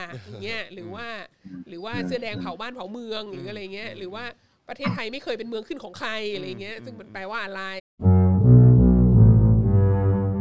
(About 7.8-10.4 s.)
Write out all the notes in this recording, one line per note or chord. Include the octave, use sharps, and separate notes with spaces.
F#2
B1
B1
A1
G2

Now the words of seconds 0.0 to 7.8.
อย่างเงี้ยหรือว่าหรือว่าเสื้อแดงเผาบ้านเผาเมืองหรืออะไรเงี้ยหรือว่าประเทศไทยไม่เคยเป็นเมืองขึ้นของใครอะไรเงี้ยซึ่งมันแปลว่าอะไร